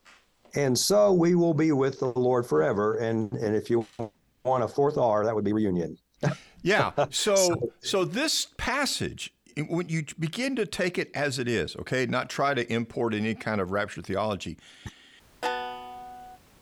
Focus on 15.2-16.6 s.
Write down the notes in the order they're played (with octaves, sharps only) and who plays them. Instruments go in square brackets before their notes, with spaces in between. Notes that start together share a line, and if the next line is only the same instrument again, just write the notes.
[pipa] B3 F#4 A5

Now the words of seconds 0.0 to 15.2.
And so we will be with the Lord forever. And and if you want a fourth R, that would be reunion. Yeah. So, so this passage, when you begin to take it as it is, okay, not try to import any kind of rapture theology,